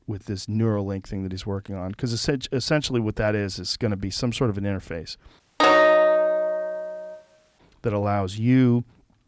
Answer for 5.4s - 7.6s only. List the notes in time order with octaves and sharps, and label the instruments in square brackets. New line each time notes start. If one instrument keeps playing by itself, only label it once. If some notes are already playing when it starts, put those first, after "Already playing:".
[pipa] F#3 D#4